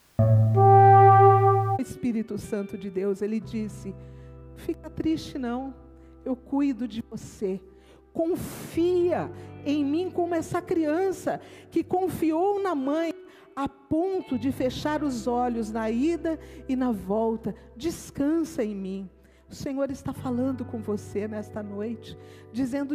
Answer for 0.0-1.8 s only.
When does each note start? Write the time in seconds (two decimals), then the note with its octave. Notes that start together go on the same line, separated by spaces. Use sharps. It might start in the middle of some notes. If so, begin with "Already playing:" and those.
0.19 A2
0.57 G4